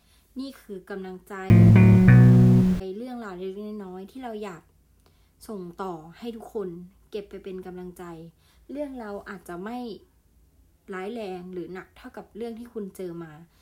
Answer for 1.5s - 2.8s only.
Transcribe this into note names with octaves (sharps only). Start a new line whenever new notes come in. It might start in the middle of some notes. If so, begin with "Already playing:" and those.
Already playing: A2 F3
F#3
B2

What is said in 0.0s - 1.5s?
นี่คือกำลังใจ